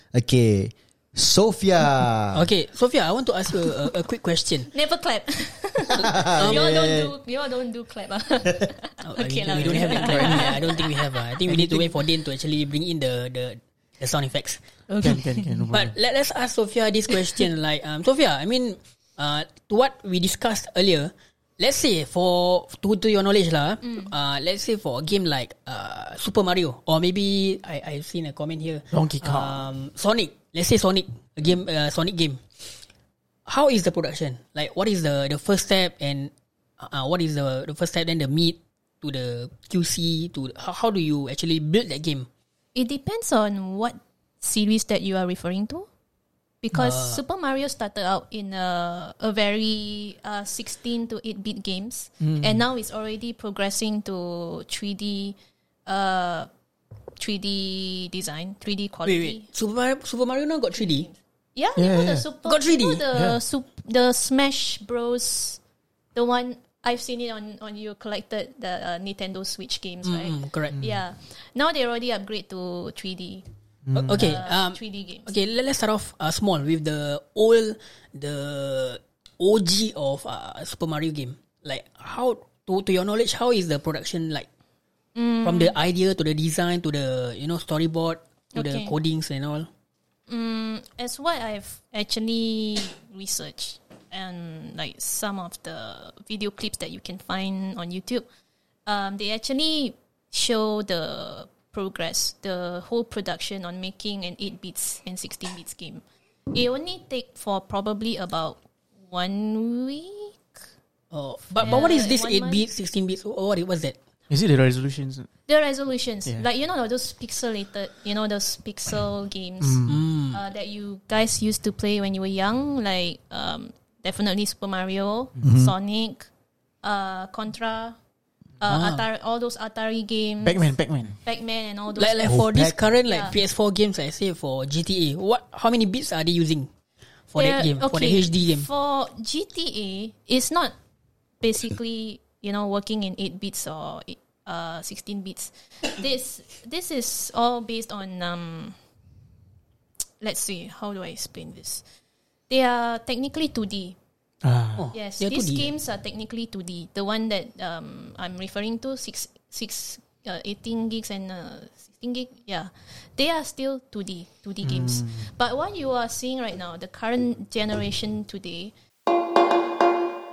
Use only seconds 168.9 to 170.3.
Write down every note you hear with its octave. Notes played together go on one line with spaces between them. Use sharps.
F4
F4
F4
F4